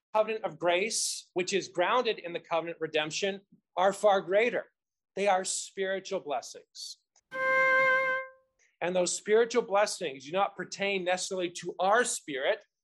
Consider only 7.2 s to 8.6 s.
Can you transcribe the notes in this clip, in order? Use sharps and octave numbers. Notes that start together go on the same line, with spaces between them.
C5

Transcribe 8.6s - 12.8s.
And those spiritual blessings do not pertain necessarily to our spirit,